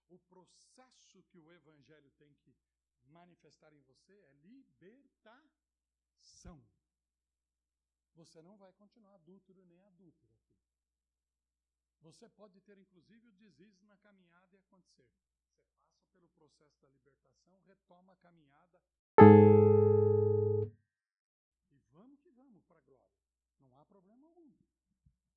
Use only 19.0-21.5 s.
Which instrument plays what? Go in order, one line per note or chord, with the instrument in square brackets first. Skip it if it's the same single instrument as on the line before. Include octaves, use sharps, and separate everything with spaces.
[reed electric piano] G#2 G#4 A4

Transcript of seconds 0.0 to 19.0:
O processo que o evangelho tem que manifestar em você é libertação. Você não vai continuar adúltero nem adúltero aqui. Você pode ter, inclusive, o desígnio na caminhada e acontecer. Você passa pelo processo da libertação, retoma a caminhada